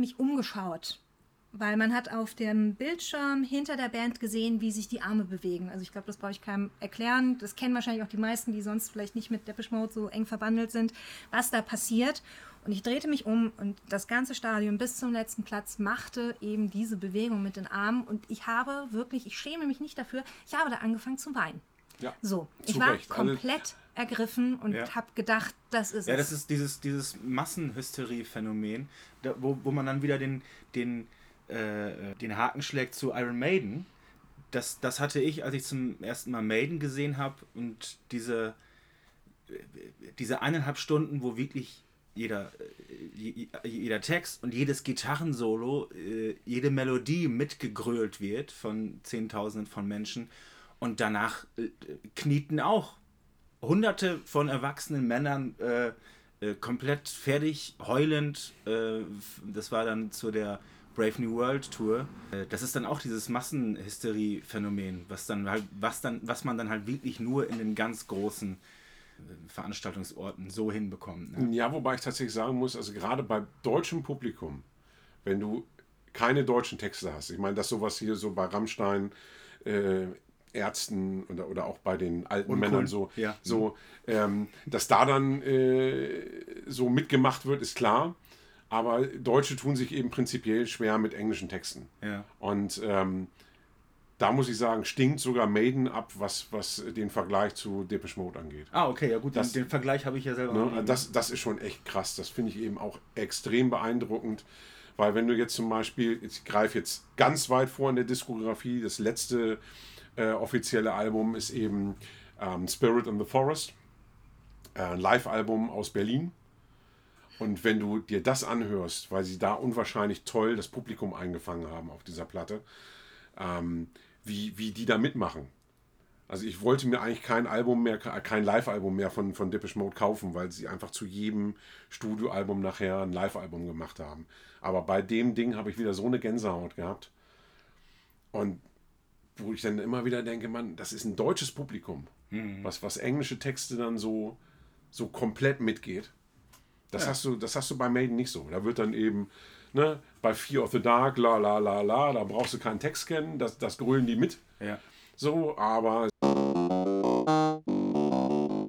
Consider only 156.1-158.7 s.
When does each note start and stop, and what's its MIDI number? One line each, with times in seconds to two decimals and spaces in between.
156.22 156.32 37
156.34 156.53 37
156.54 156.67 41
156.69 156.81 42
156.85 157.01 43
157.03 157.20 35
157.26 157.53 51
157.67 157.93 31
157.94 158.09 38
158.10 158.28 36
158.29 158.48 38
158.49 158.62 32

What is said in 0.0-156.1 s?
mich umgeschaut, weil man hat auf dem Bildschirm hinter der Band gesehen, wie sich die Arme bewegen. Also ich glaube, das brauche ich keinem erklären. Das kennen wahrscheinlich auch die meisten, die sonst vielleicht nicht mit Depeche Mode so eng verbandelt sind, was da passiert. Und ich drehte mich um und das ganze Stadion bis zum letzten Platz machte eben diese Bewegung mit den Armen. Und ich habe wirklich, ich schäme mich nicht dafür, ich habe da angefangen zu weinen. Ja, so, ich war Recht. komplett ergriffen und ja. habe gedacht, das ist Ja, das ist dieses, dieses Massenhysterie-Phänomen, wo, wo man dann wieder den, den, äh, den Haken schlägt zu Iron Maiden. Das, das hatte ich, als ich zum ersten Mal Maiden gesehen habe und diese, diese eineinhalb Stunden, wo wirklich jeder, jeder Text und jedes Gitarrensolo, äh, jede Melodie mitgegrölt wird von Zehntausenden von Menschen und danach äh, knieten auch hunderte von erwachsenen Männern äh, äh, komplett fertig, heulend. Äh, das war dann zu der Brave New World Tour. Äh, das ist dann auch dieses Massenhysterie-Phänomen, was halt, was was man dann halt wirklich nur in den ganz großen äh, Veranstaltungsorten so hinbekommt. Ne? Ja, wobei ich tatsächlich sagen muss, also gerade bei deutschem Publikum, wenn du keine deutschen Texte hast, ich meine, das sowas hier so bei Rammstein, äh, Ärzten oder, oder auch bei den alten Uncool. Männern so, ja. so ähm, dass da dann äh, so mitgemacht wird, ist klar. Aber Deutsche tun sich eben prinzipiell schwer mit englischen Texten. Ja. Und ähm, da muss ich sagen, stinkt sogar Maiden ab, was, was den Vergleich zu Depeche Mode angeht. Ah, okay, ja gut, das, den, den Vergleich habe ich ja selber. Ne, das, das ist schon echt krass. Das finde ich eben auch extrem beeindruckend. Weil wenn du jetzt zum Beispiel, ich greife jetzt ganz weit vor in der Diskografie, das letzte äh, offizielle Album ist eben ähm, Spirit in the Forest, äh, ein Live-Album aus Berlin. Und wenn du dir das anhörst, weil sie da unwahrscheinlich toll das Publikum eingefangen haben auf dieser Platte, ähm, wie, wie die da mitmachen. Also ich wollte mir eigentlich kein Album mehr, kein Live-Album mehr von, von Depeche Mode kaufen, weil sie einfach zu jedem Studioalbum nachher ein Live-Album gemacht haben. Aber bei dem Ding habe ich wieder so eine Gänsehaut gehabt. Und wo ich dann immer wieder denke, man, das ist ein deutsches Publikum, mhm. was, was englische Texte dann so, so komplett mitgeht. Das, ja. hast du, das hast du bei Maiden nicht so. Da wird dann eben, ne, bei Fear of the Dark, la la la la, da brauchst du keinen Text kennen, das, das grölen die mit. Ja. So, aber